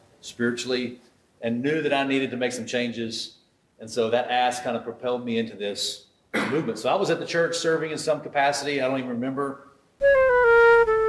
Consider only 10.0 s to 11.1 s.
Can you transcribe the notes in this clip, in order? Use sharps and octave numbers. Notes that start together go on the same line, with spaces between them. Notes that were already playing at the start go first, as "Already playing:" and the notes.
C#5
C5
B4
A#4
A4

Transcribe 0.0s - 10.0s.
spiritually, and knew that I needed to make some changes. And so that ask kind of propelled me into this movement. So I was at the church serving in some capacity. I don't even remember